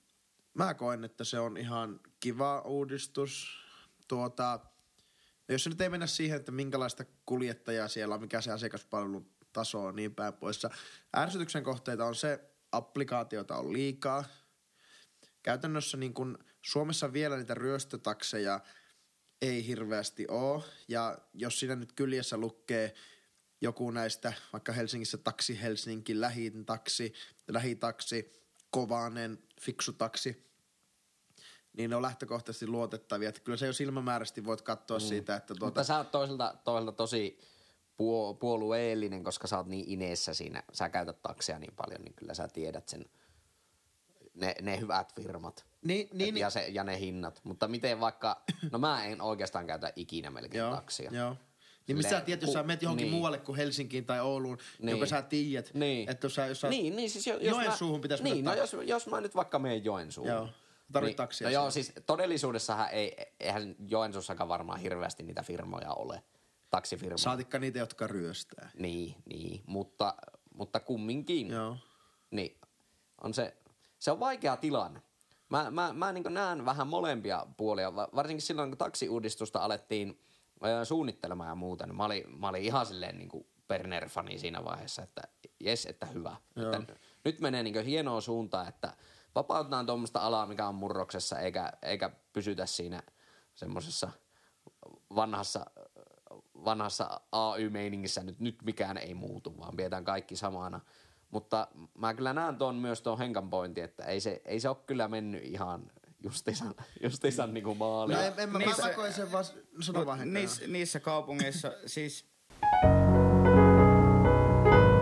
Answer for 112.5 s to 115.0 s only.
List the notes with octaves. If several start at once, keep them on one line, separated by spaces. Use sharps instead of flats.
G#5
F#5
F#1 D#5
F#3
B4
F#3
B4
F#2 G#4
B4
B1 G#4
B1
B1 B4
B1
G#4
G#1 B4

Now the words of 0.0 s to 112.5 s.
Mä koen, että se on ihan kiva uudistus. Tuota, jos se nyt ei mennä siihen, että minkälaista kuljettajaa siellä on, mikä se asiakaspalvelun taso on niin päin poissa. Ärsytyksen kohteita on se, applikaatiota on liikaa. Käytännössä niin kun Suomessa vielä niitä ryöstötakseja ei hirveästi ole. Ja jos siinä nyt kyljessä lukee joku näistä, vaikka Helsingissä taksi Helsinki, lähin taksi, lähitaksi, kovanen, fiksu taksi, niin ne on lähtökohtaisesti luotettavia. Että kyllä se jo silmämääräisesti voit katsoa mm. siitä, että tuota, Mutta sä oot toiselta, toiselta tosi puo, puolueellinen, koska sä oot niin ineessä siinä. Sä käytät takseja niin paljon, niin kyllä sä tiedät sen, ne, ne hyvät firmat. Niin, niin, ja, se, ja ne hinnat. Mutta miten vaikka, no mä en oikeastaan käytä ikinä melkein Joo, taksia. joo. Niin mistä sä tiedät, jos sä menet johonkin niin. muualle kuin Helsinkiin tai Ouluun, niin. Niin. jonka sä tiedät, Niin. että jos sä, jos sä niin, niin siis jos Joensuuhun mä, pitäisi Niin, mennä no jos, jos mä nyt vaikka menen Joensuuhun. Joo. Tarvit niin, taksia No joo, siis todellisuudessahan ei, eihän Joensuussakaan varmaan hirveästi niitä firmoja ole. Taksifirmoja. Saatikka niitä, jotka ryöstää. Niin, niin, mutta, mutta kumminkin. Joo. Niin, on se, se on vaikea tilanne. Mä, mä, mä niin näen vähän molempia puolia, va- varsinkin silloin kun taksiuudistusta alettiin suunnittelemaan ja muuta, niin mä olin, mä olin ihan silleen niin kuin Berner-fani siinä vaiheessa, että jes, että hyvä. Joo. Että nyt menee niin hienoa suuntaan, että vapautetaan tuommoista alaa, mikä on murroksessa, eikä, eikä pysytä siinä semmoisessa vanhassa, vanhassa AY-meiningissä nyt, nyt mikään ei muutu, vaan pidetään kaikki samana. Mutta mä kyllä näen tuon myös tuon Henkan pointin, että ei se, ei se ole kyllä mennyt ihan justiinsa, justiinsa niin kuin maaliin. No en, en, mä, Niissä- mä, sen vaan, sano vaan niissä, niissä kaupungeissa siis